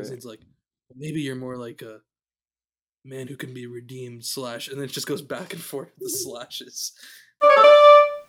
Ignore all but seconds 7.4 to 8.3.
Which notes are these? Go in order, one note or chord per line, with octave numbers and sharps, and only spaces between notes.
D5
C#5
A4
D5